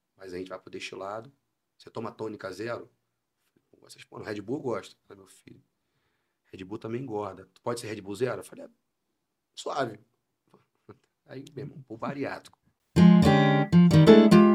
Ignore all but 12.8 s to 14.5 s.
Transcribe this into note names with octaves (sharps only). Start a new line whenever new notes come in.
F3 G#3
D3 G#3 C#4 G4
F3
D#3 G3
G#3 A3 D4 E4 G#4 A4
G#3 F4 G4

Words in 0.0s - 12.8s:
Mas a gente vai pro destilado. Você toma tônica zero? Pô, Vocês, pô, no Red Bull eu gosto. Falei, meu filho, Red Bull também engorda. Tu pode ser Red Bull zero? Eu falei, é, suave. Aí, meu irmão, pro bariátrico,